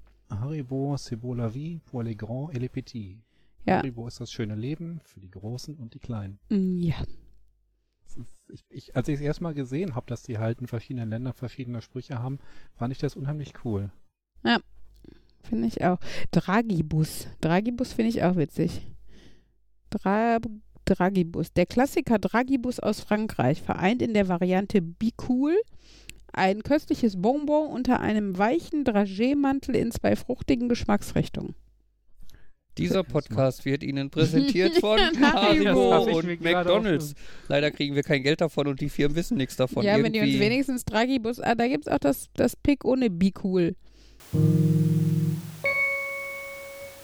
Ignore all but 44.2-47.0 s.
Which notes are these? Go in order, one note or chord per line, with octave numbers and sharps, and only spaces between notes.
A2 D#3 F3
C#5 C#7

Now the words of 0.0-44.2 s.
Haribo, c'est beau la vie pour les grands et les petits. Ja. Haribo ist das schöne Leben für die Großen und die Kleinen. Mm, ja. Ich, ich, als ich es erstmal gesehen habe, dass die halt in verschiedenen Ländern verschiedene Sprüche haben, fand ich das unheimlich cool. Ja, finde ich auch. Dragibus. Dragibus finde ich auch witzig. Dra Dragibus. Der Klassiker Dragibus aus Frankreich, vereint in der Variante Bicool ein köstliches Bonbon unter einem weichen Dragé-Mantel in zwei fruchtigen Geschmacksrichtungen. Dieser Podcast wird Ihnen präsentiert von Haribo und McDonalds. Leider kriegen wir kein Geld davon und die Firmen wissen nichts davon. Ja, Irgendwie. wenn die uns wenigstens Dragibus, ah, da gibt es auch das, das Pick ohne Bicool.